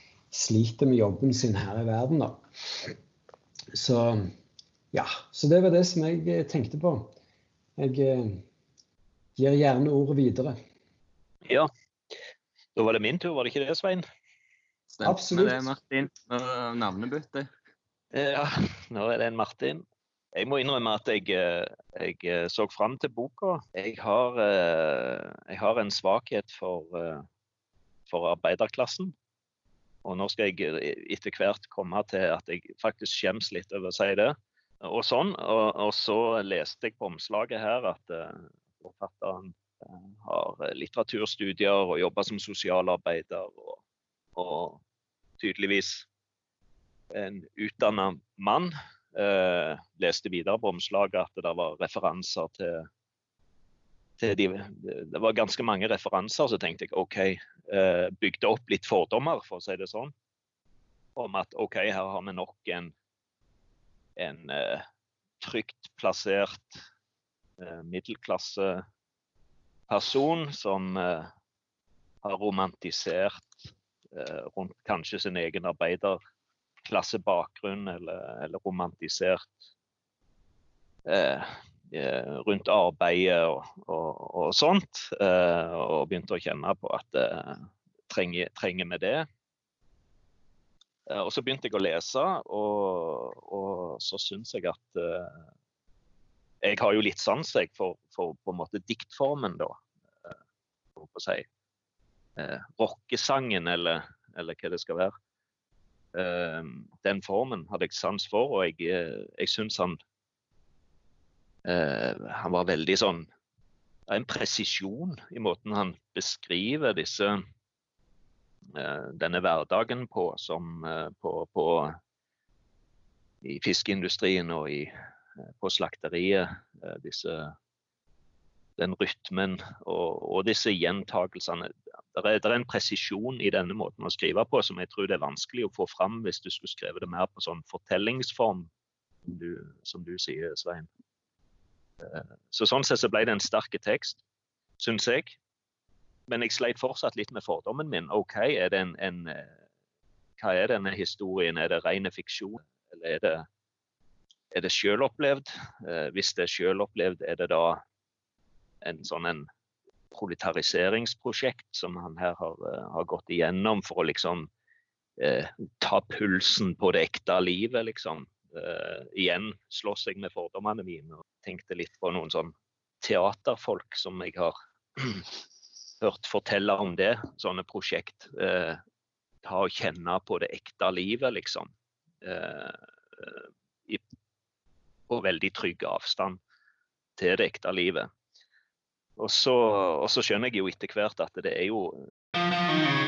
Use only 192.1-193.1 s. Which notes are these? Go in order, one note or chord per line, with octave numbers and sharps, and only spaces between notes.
F3
F3
D#3
C#3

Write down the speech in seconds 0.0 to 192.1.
sliter med jobben sin her i verden, da. Så ja. Så det var det som jeg eh, tenkte på. Jeg eh, gir gjerne ordet videre. Ja. Da var det min tur, var det ikke det, Svein? Stemmer Absolutt. det, Martin. Navnebytte. Ja, nå er det en Martin. Jeg må innrømme at jeg, eh, jeg så fram til boka. Jeg har, jeg har en svakhet for, for, arbeiderklassen. Og nå skal jeg etter hvert komme til at jeg faktisk skjems litt over å si det. Og sånn, og, og så leste jeg på omslaget her at forfatteren har litteraturstudier og jobber som sosialarbeider. Og, og tydeligvis en utdanna mann eh, leste videre på omslaget at det var referanser til, til de, Det var ganske mange referanser, så tenkte jeg OK, eh, bygde opp litt fordommer, for å si det sånn. Om at OK, her har vi nok en, en eh, trygt plassert eh, middelklasseperson som eh, har romantisert eh, rundt kanskje sin egen arbeiderklassebakgrunn, eller, eller romantisert eh, eh, rundt arbeidet og, og, og sånt. og begynte å kjenne på at trenger, trenger vi det? Og så begynte jeg å lese, og, og så syns jeg at uh, Jeg har jo litt sans for, for, på en måte diktformen, da. Uh, å si. Uh, rockesangen, eller, eller, hva det skal være. Uh, den formen hadde jeg sans for, og jeg, jeg syns han Han var veldig sånn En presisjon i måten han beskriver disse Eh, denne hverdagen på, som eh, på, på i fiskeindustrien og i, eh, på slakteriet. Disse, den rytmen og, og disse gjentakelsene. Det er, er, en presisjon i denne måten å skrive på som jeg tror det er vanskelig å få fram hvis du skulle skrevet det mer på sånn fortellingsform, som du, som du sier, Svein. Så Sånn sett så ble det en sterk tekst, syns jeg men jeg sleit fortsatt litt med fordommen min. OK, er det en, en eh, hva er denne historien? Er det ren fiksjon, eller er det, er det selvopplevd? Eh, hvis det er selvopplevd, er det da en sånn en proletariseringsprosjekt som han her har, uh, har gått igjennom for å liksom eh, ta pulsen på det ekte livet, liksom. Eh, igjen slåss jeg med fordommene mine og tenkte litt på noen sånn teaterfolk som jeg har hørt fortelle om det, sånne prosjekt. Eh, ta og kjenne på det ekte livet, liksom. Eh, i, på veldig trygg avstand til det ekte livet. Og så, og så, skjønner jeg jo etter hvert at det er jo